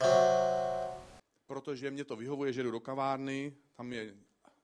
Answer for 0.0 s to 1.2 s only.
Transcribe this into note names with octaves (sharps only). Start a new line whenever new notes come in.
C3 F#3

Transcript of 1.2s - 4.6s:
protože mě to vyhovuje, že jdu do kavárny, tam je